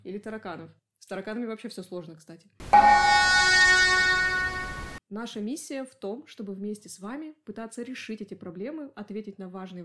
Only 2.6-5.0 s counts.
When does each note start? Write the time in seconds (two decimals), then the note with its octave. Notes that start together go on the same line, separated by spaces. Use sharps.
2.73 F#4 G#5